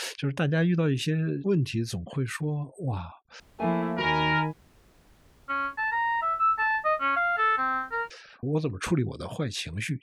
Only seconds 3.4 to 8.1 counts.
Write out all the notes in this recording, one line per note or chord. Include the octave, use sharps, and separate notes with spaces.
F3 A3 A#3 E4 G#5
D#2 D#3 F#4 A#4 G#5 B5
C#4
A5
A#5
E5
E6
A5
D#5
C#4
F5
A4
C4
A#4